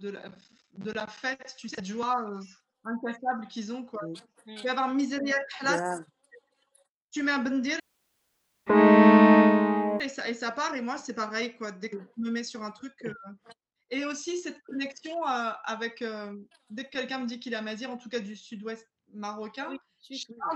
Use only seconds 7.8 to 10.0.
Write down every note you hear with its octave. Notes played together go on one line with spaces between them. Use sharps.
G#3 A3 D#4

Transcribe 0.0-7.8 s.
de, la, de la fête, tu sais, cette joie euh, incassable qu'ils ont. Quoi. Mm. Tu vas avoir Miseria tu mets un bendir